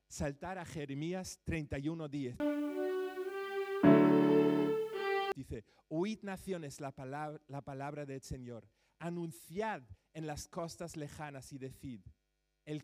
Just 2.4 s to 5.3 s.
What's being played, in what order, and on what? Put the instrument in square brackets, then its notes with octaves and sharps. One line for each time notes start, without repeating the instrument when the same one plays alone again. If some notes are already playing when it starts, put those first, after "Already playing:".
Already playing: [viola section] D4
F#4
G4
[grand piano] D3 F#3 A3 E4 [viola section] A4
[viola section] G4